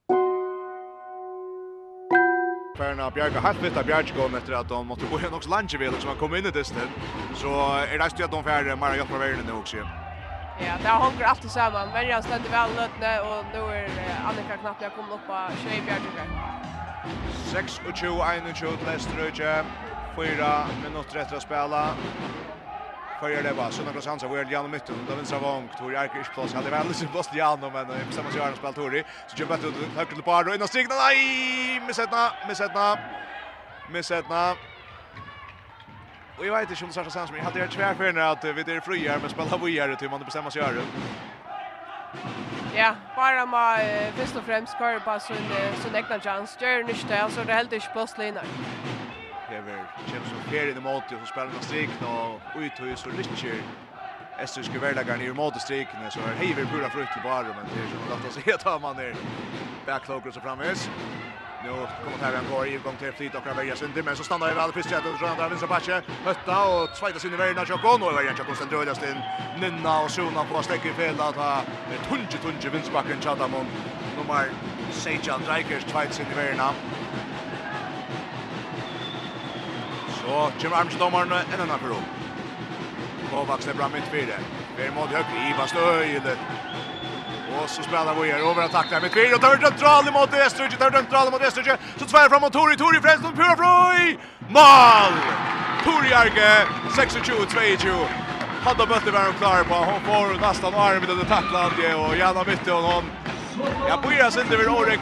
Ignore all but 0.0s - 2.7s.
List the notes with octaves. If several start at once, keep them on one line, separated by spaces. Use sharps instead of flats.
F#4 D#5 C6
F4 F#5 B5 G6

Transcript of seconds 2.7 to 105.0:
Perna Bjärka har flyttat att Bjärka går efter att de måste gå en också lunch som har kommit in i distan. Så är det att de färre Mara Joppar Värden nu också. Ja, det har hållit allt samman. Men jag ställde väl lötne och nu är Annika knappt jag kommer upp på 20 bjärdjukar. 6 och 21 till Esteröjtje. Fyra minuter efter att spela. Följer det bara. Sunnar Klosansa, vi är Liano mitten. Då vinstra vång. Tori Arke Ischplås. Hade väl sin plås Jan, men tillsammans gör han spelar Tori. Så kör bättre ut högt till par. Och innan strikna, nej! Missetna, missetna. Missetna. Och jag vet inte om Sasha som jag hade ju tvär för att vi det är friar men spelar vi gör det till man bestämmer sig göra. Ja, bara ma först och främst kör på så en egna chans. Gör ni inte alltså det helt inte post linar. Det är väl James som här i det och som spelar med strikna och ut och så Richard. Esther ska väl lägga ner mot strikna så är Haver pura frukt i bara men det är så att se att man är backlocker så framåt. Nu kommer här en går i gång till flyt och Ravia Sundin men så stannar ju väl fiskar och Ronald Davids Apache hötta och svajta sin vägen där Jocko nu vägen Jocko sen drar just in Ninna och Suna på stäck i fel att ha ett tunge tunge vinstbacken Chatamon nummer Sejan Dreikers tvajt sin i vägen Så Jim Armstrong en annan för pro. Kovacs är bra mitt fyra. Vi är mot högre Iva Stöjlet. Och så spelar vi här över attack där med Kvir och tar ett drag mot Estrich, tar ett drag mot Estrich. Så tvär fram mot Tori, Tori främst mot Pura Froy. Mål! Tori Arge, 26-22. Hade bötte var hon klar på. Hon får nästan arm i den tacklandet och gärna bytte hon. Ja, Pura sänder vid Orek